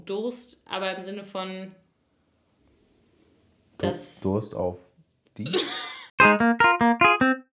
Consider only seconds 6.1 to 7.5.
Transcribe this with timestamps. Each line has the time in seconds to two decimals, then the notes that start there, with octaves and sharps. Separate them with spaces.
6.20 G#3 D#4 G#4 C5
6.40 A#3
6.60 F4 A#4
6.81 A#3
7.01 F4 G#4
7.21 C4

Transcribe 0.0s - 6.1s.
Durst, aber im Sinne von. Das, Durst auf die?